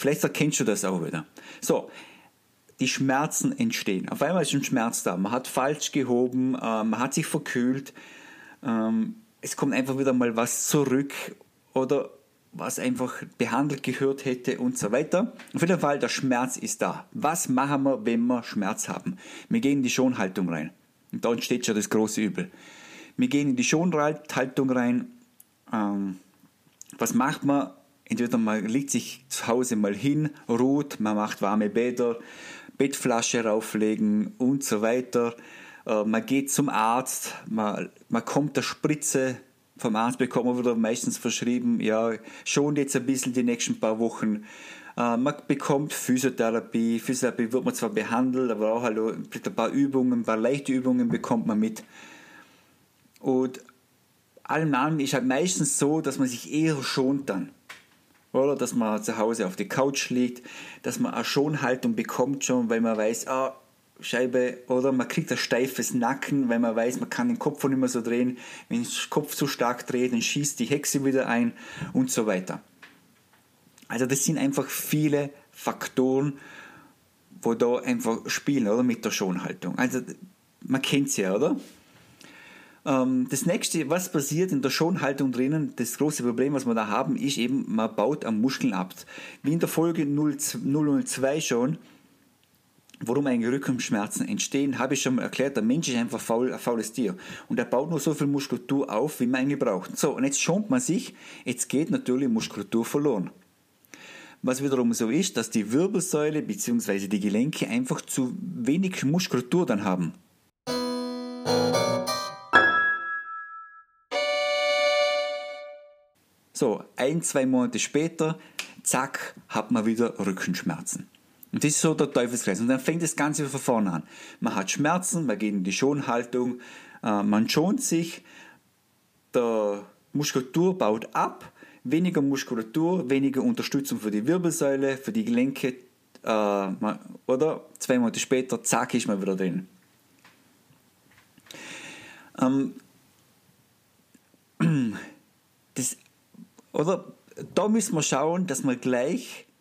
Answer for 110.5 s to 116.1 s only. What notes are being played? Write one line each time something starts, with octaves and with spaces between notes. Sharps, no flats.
B3 E4 C6
A1 E3 A#3 B3 G#5
A#1 B2 F#3 D5 C#6 D6
D5 D#5 G5 B5 C6
E6 G#6
D5 F#5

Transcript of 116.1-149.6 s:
So, ein, zwei Monate später, zack, hat man wieder Rückenschmerzen. Und das ist so der Teufelskreis. Und dann fängt das Ganze von vorne an. Man hat Schmerzen, man geht in die Schonhaltung, äh, man schont sich, der Muskulatur baut ab, weniger Muskulatur, weniger Unterstützung für die Wirbelsäule, für die Gelenke, äh, oder zwei Monate später, zack, ist man wieder drin. Ähm, das, oder da müssen wir schauen, dass wir gleich